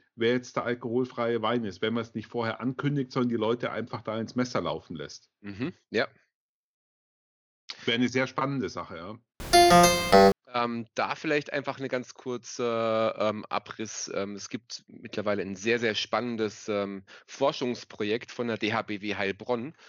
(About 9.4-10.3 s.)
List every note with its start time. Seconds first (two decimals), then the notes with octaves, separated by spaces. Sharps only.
9.53 F4
9.71 F3
9.84 C5
10.13 G2